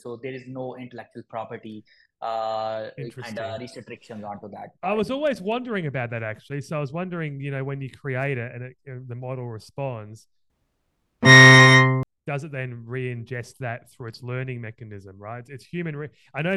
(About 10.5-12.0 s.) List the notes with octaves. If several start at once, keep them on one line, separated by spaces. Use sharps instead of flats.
C3 C6 A#6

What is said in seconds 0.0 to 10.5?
So there is no intellectual property uh, kind of restrictions onto that. I was always wondering about that actually. So I was wondering, you know, when you create it and it, the model responds,